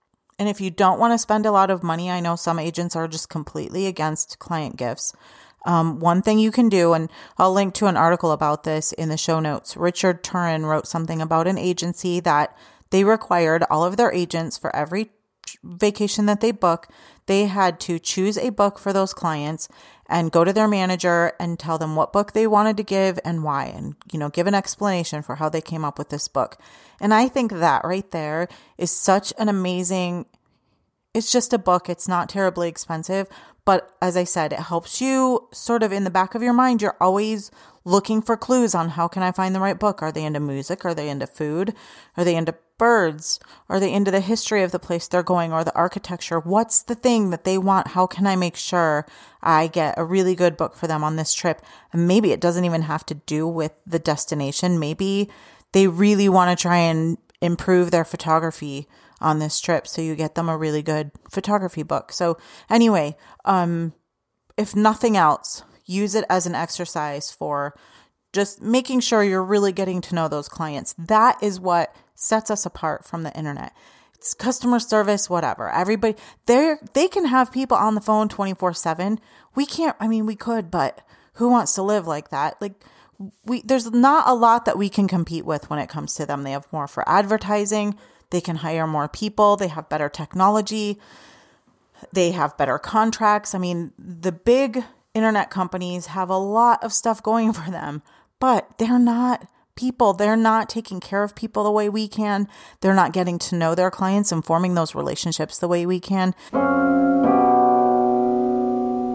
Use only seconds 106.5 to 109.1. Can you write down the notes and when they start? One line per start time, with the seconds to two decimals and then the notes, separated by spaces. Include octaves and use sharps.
106.53 F#2 C4 C#4 F5
107.23 B2 F#4 G4